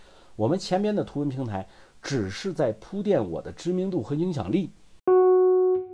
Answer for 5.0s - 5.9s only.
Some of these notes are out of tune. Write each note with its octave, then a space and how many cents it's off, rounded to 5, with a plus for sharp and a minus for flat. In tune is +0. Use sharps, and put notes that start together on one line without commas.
F#4 -5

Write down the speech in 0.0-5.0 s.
我们前边的图文平台。只是在铺垫我的知名度和影响力，